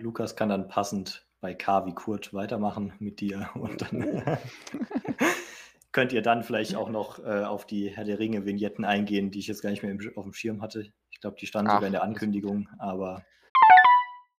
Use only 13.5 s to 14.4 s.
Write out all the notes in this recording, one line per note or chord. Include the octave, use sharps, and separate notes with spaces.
C6
A5
F#5
A6
B5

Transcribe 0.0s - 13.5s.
Lukas kann dann passend bei K wie Kurt weitermachen mit dir und dann könnt ihr dann vielleicht auch noch äh, auf die Herr der Ringe Vignetten eingehen, die ich jetzt gar nicht mehr im, auf dem Schirm hatte. Ich glaube, die standen Ach, sogar in der Ankündigung, aber